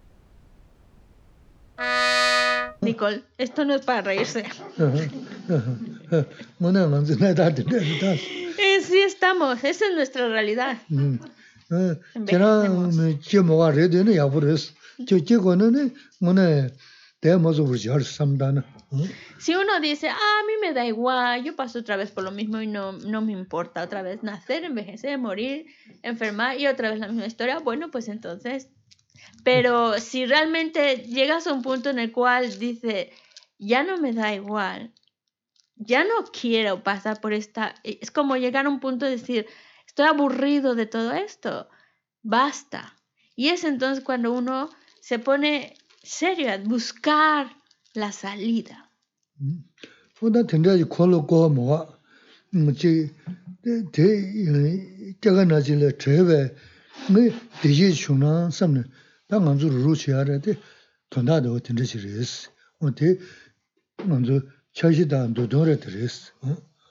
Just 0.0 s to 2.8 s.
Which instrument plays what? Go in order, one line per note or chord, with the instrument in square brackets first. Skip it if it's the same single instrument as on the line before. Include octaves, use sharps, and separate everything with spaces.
[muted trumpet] B3 [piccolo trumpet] D#5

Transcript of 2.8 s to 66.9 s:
Nicole, esto no es para reírse. eh, sí estamos, esa es nuestra realidad. Si uno dice, ah, a mí me da igual, yo paso otra vez por lo mismo y no, no me importa otra vez nacer, envejecer, morir, enfermar y otra vez la misma historia, bueno, pues entonces pero si realmente llegas a un punto en el cual dice, ya no me da igual, ya no quiero pasar por esta, es como llegar a un punto de decir, estoy aburrido de todo esto, basta. Y es entonces cuando uno se pone serio a buscar la salida. 다 먼저 루루 치아래데 돈다도 된지시리스 어.디 먼저 차시다 도도래 드레스